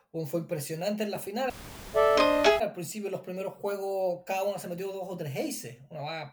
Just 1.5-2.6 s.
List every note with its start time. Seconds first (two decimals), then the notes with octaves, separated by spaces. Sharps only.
1.95 A4 D5 E5
2.17 D4 C5 D#5 D#6
2.44 G#4 E5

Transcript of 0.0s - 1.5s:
fue impresionante en la final.